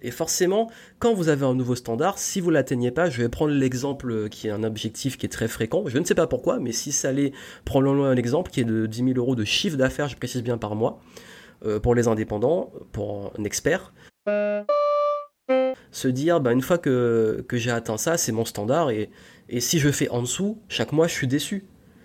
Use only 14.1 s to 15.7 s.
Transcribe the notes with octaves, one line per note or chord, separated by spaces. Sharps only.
G#3
D5
C4